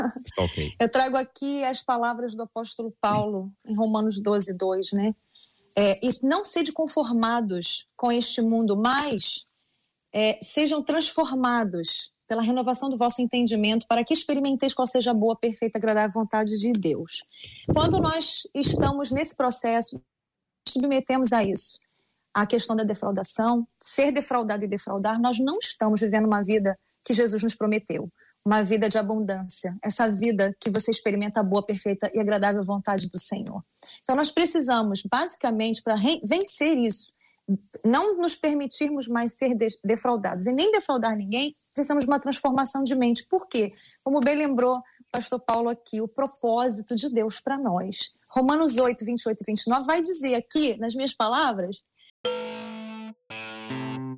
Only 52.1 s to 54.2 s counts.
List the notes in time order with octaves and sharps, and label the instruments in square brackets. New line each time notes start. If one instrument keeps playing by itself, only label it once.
[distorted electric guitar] A3 A#5 [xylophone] B4
[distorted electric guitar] A2
[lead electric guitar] C3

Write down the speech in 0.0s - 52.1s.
Está ok. Eu trago aqui as palavras do apóstolo Paulo em Romanos 12, 2, né? É, e não sede conformados com este mundo, mas é, sejam transformados pela renovação do vosso entendimento, para que experimenteis qual seja a boa, perfeita, agradável vontade de Deus. Quando nós estamos nesse processo, submetemos a isso a questão da defraudação, ser defraudado e defraudar, nós não estamos vivendo uma vida que Jesus nos prometeu, uma vida de abundância, essa vida que você experimenta a boa, perfeita e agradável vontade do Senhor. Então nós precisamos, basicamente, para vencer isso, não nos permitirmos mais ser defraudados e nem defraudar ninguém, precisamos de uma transformação de mente. Por quê? Como bem lembrou o pastor Paulo aqui, o propósito de Deus para nós. Romanos 8, 28 e 29 vai dizer aqui, nas minhas palavras,